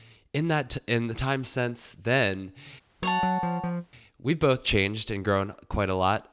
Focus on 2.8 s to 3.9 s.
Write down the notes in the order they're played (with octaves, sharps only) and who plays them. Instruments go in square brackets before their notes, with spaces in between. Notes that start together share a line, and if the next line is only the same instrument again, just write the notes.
[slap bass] F#3 [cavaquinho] C#5 F#5 A5
[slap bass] F#3
F3
F3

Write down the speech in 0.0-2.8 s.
in that in the time since then,